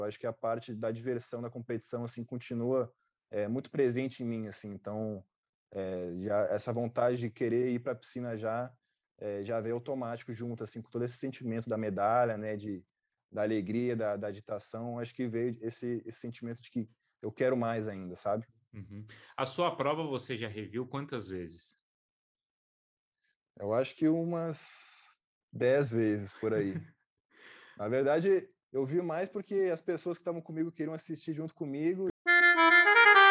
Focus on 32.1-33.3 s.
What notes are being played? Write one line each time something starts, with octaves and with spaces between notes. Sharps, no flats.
F4
F4
E4
F4
G#4
A#4
G#4
G4